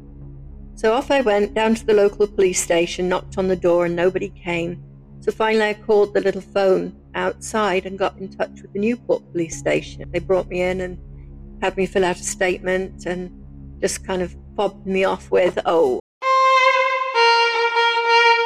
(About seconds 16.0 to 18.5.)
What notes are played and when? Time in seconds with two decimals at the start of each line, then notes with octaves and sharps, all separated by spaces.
16.23 C5
17.15 A#4
17.75 A#4
18.07 A#4